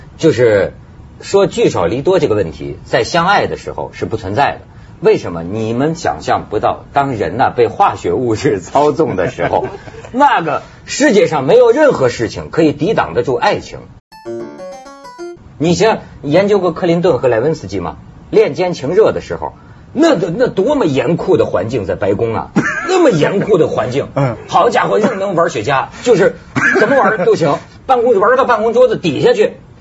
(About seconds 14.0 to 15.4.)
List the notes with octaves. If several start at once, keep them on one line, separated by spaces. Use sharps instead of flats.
A5
A#2
D2
F#3
C4
C#4
B4
F4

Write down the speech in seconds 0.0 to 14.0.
就是说聚少离多这个问题，在相爱的时候是不存在的。为什么你们想象不到？当人呢被化学物质操纵的时候，那个世界上没有任何事情可以抵挡得住爱情。